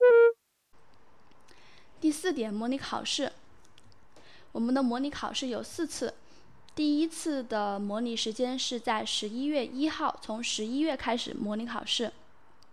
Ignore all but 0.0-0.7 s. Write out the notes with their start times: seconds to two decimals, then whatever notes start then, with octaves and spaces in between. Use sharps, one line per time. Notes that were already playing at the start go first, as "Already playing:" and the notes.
0.01 B4
0.11 A#4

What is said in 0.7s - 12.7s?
第四点，模拟考试。我们的模拟考试有四次。第一次的模拟时间是在十一月一号，从十一月开始模拟考试。